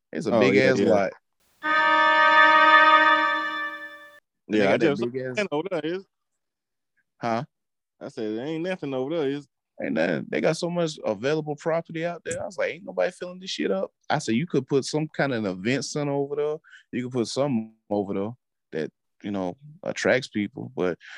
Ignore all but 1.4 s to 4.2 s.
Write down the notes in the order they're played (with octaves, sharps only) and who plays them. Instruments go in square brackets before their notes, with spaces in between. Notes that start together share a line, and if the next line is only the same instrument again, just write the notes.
[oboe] D#4 [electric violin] D5 A6